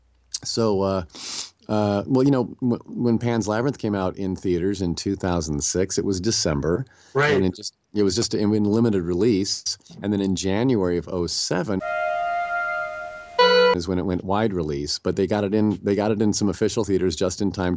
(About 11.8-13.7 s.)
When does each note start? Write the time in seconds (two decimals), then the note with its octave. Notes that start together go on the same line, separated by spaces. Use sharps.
11.81 D#5 F5
13.39 F#3 A4 B4 F6